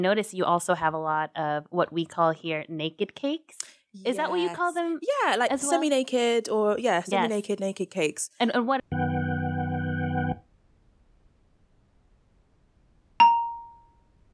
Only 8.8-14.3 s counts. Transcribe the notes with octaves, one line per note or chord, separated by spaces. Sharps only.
F#2 D#3 B3 F#5 G5
A#5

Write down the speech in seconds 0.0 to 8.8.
notice you also have a lot of what we call here naked cakes. Is that what you call them? Yeah, like semi-naked or yeah, semi-naked naked cakes. And, and what